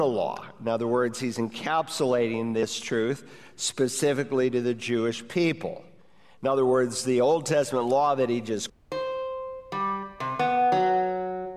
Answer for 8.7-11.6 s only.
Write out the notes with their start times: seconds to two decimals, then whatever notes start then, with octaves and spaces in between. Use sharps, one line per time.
8.92 C5
9.72 G3
10.20 C3
10.39 B3
10.72 F#3